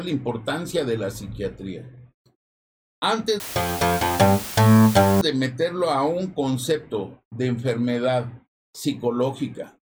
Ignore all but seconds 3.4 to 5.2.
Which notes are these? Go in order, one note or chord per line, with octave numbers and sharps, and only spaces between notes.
F2 F3
F2 F3
F2 F3
G2 G3
A2 A3
G2 G3